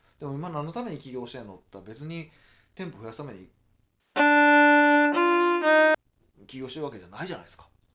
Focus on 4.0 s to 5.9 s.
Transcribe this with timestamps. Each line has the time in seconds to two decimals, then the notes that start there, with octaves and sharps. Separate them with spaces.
4.16 D4
5.14 F4
5.64 D#4